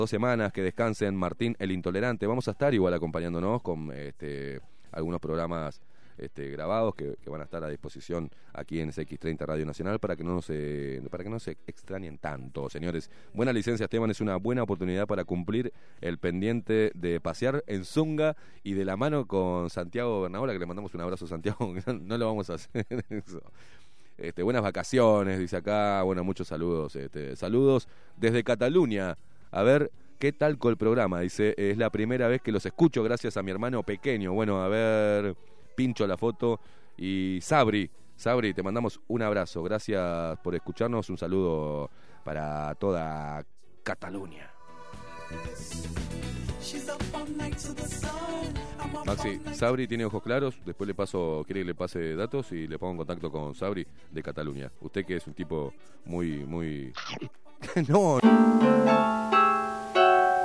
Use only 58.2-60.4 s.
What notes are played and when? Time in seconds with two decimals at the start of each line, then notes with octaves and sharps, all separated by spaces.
58.22 A3 A#3 D4 E4 G4
58.60 D3 C4
58.86 E5 G#5 A5 C#6 F6
59.32 G4 G#4 C#6 E6
59.95 F#4 C#5 E5 F#5 G5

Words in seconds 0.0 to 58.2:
dos semanas, que descansen Martín el Intolerante. Vamos a estar igual acompañándonos con este, algunos programas este, grabados que, van a estar a disposición aquí en CX30 Radio Nacional para que no se para que no se extrañen tanto, señores. Buena licencia, Esteban, es una buena oportunidad para cumplir el pendiente de pasear en Zunga y de la mano con Santiago Bernabola, que le mandamos un abrazo Santiago, no lo vamos a hacer eso. Este, buenas vacaciones, dice acá. Bueno, muchos saludos. Este, saludos desde Cataluña. A ver qué tal con el programa. Dice, es la primera vez que los escucho gracias a mi hermano pequeño. Bueno, a ver, pincho la foto. Y Sabri, Sabri, te mandamos un abrazo. Gracias por escucharnos. Un saludo para toda Cataluña. Maxi, Sabri tiene ojos claros, después le paso, quiere que le pase datos y le pongo en contacto con Sabri de Cataluña. Usted que es un tipo muy, muy... no,